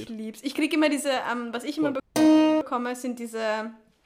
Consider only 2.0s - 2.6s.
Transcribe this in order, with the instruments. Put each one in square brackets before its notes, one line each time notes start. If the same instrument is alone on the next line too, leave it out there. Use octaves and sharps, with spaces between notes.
[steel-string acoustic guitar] D#4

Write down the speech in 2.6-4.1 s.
bekomme, sind diese